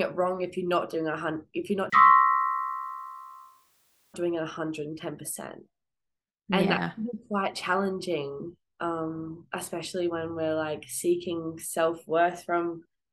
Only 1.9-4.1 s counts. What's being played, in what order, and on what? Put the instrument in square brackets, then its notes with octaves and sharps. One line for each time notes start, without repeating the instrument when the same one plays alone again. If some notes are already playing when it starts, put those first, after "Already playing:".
[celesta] C6 C#6 D#6 E6 A#6 B6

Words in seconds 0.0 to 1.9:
it wrong if you're not doing a hundred if you're not